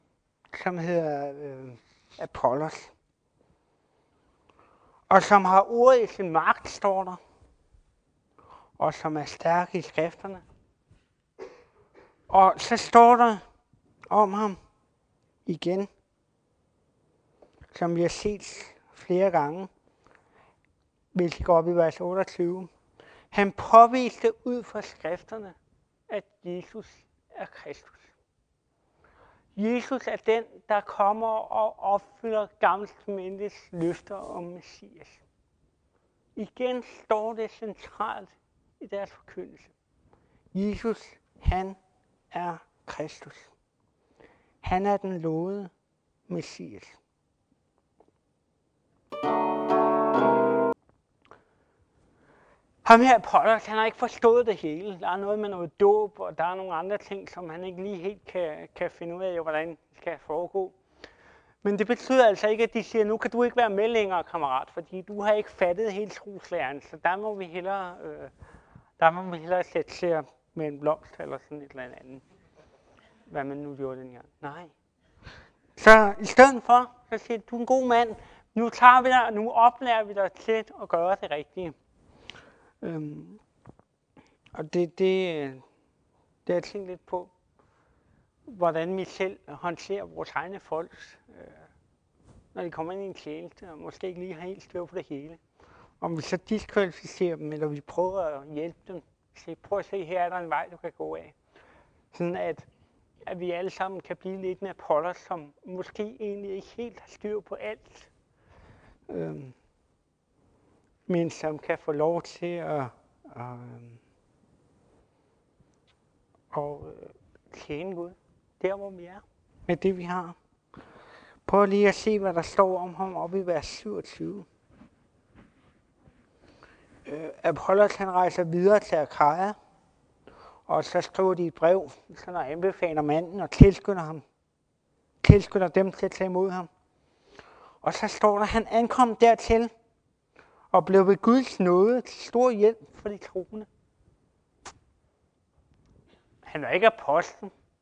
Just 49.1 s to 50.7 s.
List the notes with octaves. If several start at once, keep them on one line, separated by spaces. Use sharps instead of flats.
D5
D3 F#3 A3 D#5
D3 F#3 A3
C3 E3 G#3 A#4